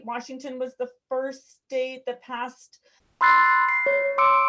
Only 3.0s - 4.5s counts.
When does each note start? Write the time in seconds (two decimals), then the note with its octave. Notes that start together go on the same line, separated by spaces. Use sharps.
3.21 B5 C6 E6 F#6 A6 C7
3.69 C7
3.86 C#5
4.18 C6 D6 E6 C#7 D7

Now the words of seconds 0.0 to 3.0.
Washington was the first state that passed